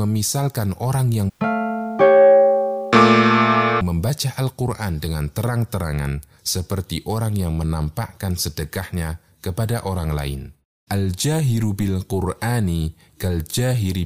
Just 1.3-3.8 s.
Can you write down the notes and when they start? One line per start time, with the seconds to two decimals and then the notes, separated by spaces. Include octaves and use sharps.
1.41 A3 F5
1.99 G4 C#5 G5
2.93 A#2 A3 D6